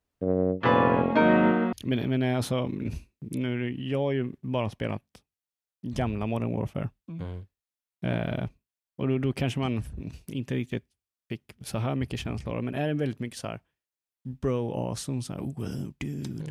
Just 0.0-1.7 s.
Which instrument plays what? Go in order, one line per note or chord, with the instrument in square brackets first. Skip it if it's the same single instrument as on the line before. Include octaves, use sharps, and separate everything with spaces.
[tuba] F#2
[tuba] F1 [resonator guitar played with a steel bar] A#2 B4 [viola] A#3 C#4
[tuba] G#1 [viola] F#3 A#3 [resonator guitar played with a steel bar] D#4 A#4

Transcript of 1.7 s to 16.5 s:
Men, men alltså, nu, jag har ju bara spelat gamla Modern Warfare. Mm. Eh, och då, då kanske man inte riktigt fick så här mycket det. Men är det väldigt mycket så här bro awesome, så här wow dude.